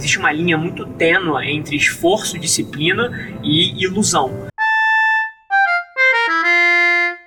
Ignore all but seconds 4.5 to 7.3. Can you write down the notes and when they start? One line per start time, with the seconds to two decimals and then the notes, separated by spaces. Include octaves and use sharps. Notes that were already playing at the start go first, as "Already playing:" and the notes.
4.59 A5
5.51 G5
5.66 F5
5.98 C5
6.13 A#4
6.28 E4
6.44 F4